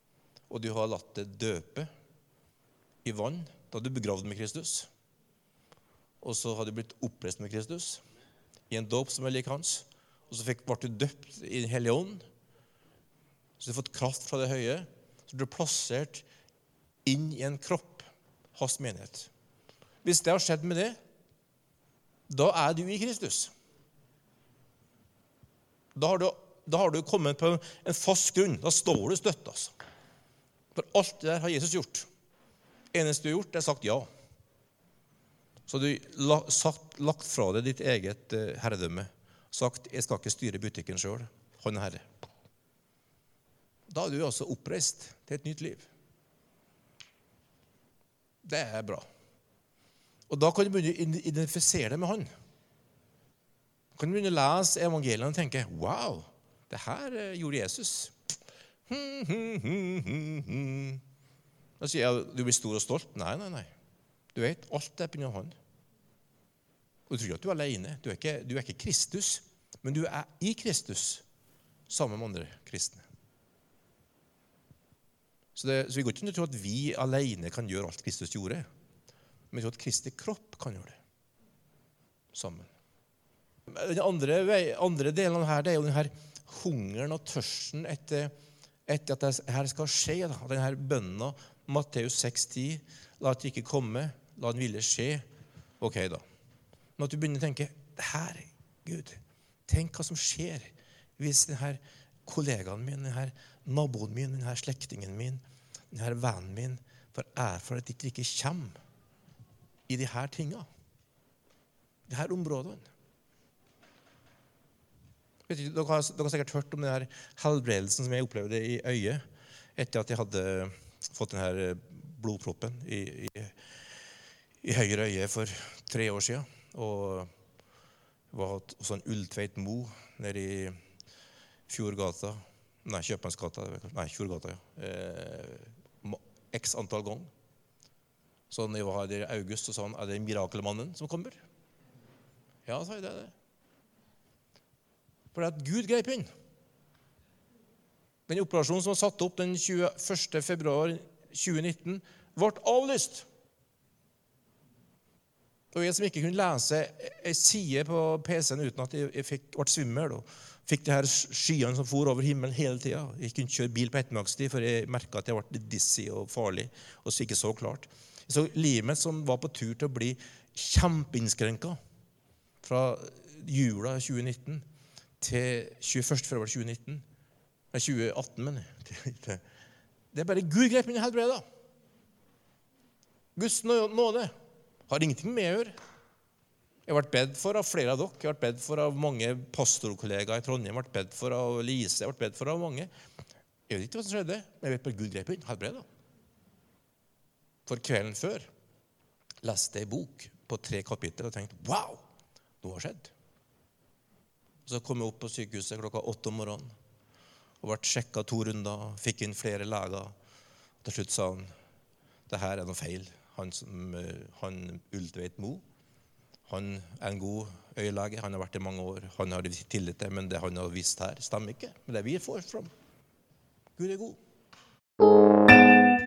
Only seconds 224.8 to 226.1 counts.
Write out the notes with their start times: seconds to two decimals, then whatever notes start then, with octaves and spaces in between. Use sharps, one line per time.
225.00 G#2 D#4 G#4 A4
225.48 B3 A6 D7 E7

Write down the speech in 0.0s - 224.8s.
og du har latt det døpe i vann da du begravde med Kristus, og så har du blitt oppreist med Kristus i en dåp som er lik hans, og så ble du døpt i Den hellige ånd. Så du har fått kraft fra det høye. Så du er plassert inn i en kropp, hans menighet. Hvis det har skjedd med det, da er du i Kristus. Da har du da har du kommet på en fast grunn. Da står du støtt. altså. For alt det der har Jesus gjort. eneste du har gjort, er sagt ja. Så du har lagt fra deg ditt eget eh, herredømme. Sagt 'jeg skal ikke styre butikken sjøl'. Han er herre. Da er du altså oppreist til et nytt liv. Det er bra. Og Da kan du begynne å identifisere deg med han. Du kan begynne å lese evangeliene og tenke 'Wow, det her eh, gjorde Jesus'. Da sier jeg du blir stor og stolt. Nei, nei, nei. Du vet, alt er pga. han. Og Du tror ikke at du er alene. Du er ikke, du er ikke Kristus, men du er i Kristus sammen med andre kristne. Så, det, så vi går ikke til å tro at vi alene kan gjøre alt Kristus gjorde. Men vi tror at Kristi kropp kan gjøre det sammen. Den andre, andre delen dette det er jo denne hungeren og tørsten etter, etter at dette skal skje. Da. Denne bønna, Matteus 6,10, la det ikke komme, la den ville skje. Ok, da. Når du begynner å tenke her, Gud, tenk hva som skjer hvis denne kollegaen min, denne naboen min, denne slektningen min, denne vennen min får erfare at de ikke kommer i disse tingene, disse områdene. Vet ikke, dere, har, dere har sikkert hørt om denne helbredelsen som jeg opplevde i øyet etter at jeg hadde fått denne blodproppen i, i, i høyre øye for tre år siden. Og var også en Ulltveit Mo nede i Fjordgata Nei, Kjøpmannsgata. Nei, Fjordgata, ja. Eh, X antall ganger. Så når jeg var der i august, så sa han er det mirakelmannen som kommer. Ja, sa jeg det. det. For det at Gud grep inn. Den operasjonen som var satt opp den 21. februar 2019, ble avlyst. Det var jeg som ikke kunne lese ei side på PC-en uten at jeg fikk, ble svimmel og fikk de her skyene som for over himmelen hele tida. Jeg kunne ikke kjøre bil på ettermiddagstid, for jeg merka at jeg ble dizzy og farlig. og så ikke så klart. Så livet mitt som var på tur til å bli kjempeinnskrenka fra jula 2019 til 21. februar 2019. Nei, 2018, mener jeg. Det er bare Gud grep inn i helbredet. Guds nåde har ingenting med å gjøre. Jeg vært bedt for av flere av dere. Jeg vært bedt for av mange pastorkollegaer i Trondheim. Jeg vært bedt for av Lise. Jeg vært bedt for av mange. Jeg vet ikke hva som skjedde, men jeg vet bare Gud grep inn. Helbreda. For kvelden før leste jeg ei bok på tre kapitler og tenkte wow, noe har skjedd. Så kom jeg opp på sykehuset klokka åtte om morgenen og ble sjekka to runder. Fikk inn flere leger. Til slutt sa han det her er noe feil. Han, som, eh, han Ulltveit Mo han er en god øyelege. Han har vært i mange år. Han har tillit til, men det han har vist her, stemmer ikke med det vi får fram. Gud er god.